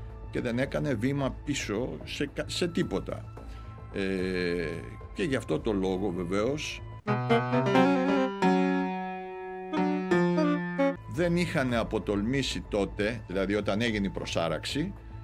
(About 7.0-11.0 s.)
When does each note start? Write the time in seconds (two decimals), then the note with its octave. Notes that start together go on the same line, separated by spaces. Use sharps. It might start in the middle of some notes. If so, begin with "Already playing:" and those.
7.07 B2 G#3
7.30 B2 A#3
7.52 C3 B3
7.66 G3
7.74 F#3 C4
7.85 C#4
7.96 C4
8.05 G3 C#4
8.17 C4
8.42 F#3 C#4
9.73 D#4
9.77 F#3 D4
10.11 F3
10.37 D#4
10.44 D4
10.79 C#4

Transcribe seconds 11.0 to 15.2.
δεν είχαν αποτολμήσει τότε, δηλαδή όταν έγινε η προσάραξη,